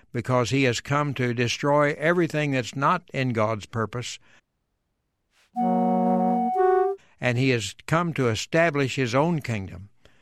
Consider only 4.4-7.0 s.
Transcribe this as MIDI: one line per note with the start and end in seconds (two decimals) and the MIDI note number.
5.56 6.46 54
5.56 6.48 58
5.56 6.18 78
6.18 6.88 78
6.55 6.83 66
6.55 6.91 67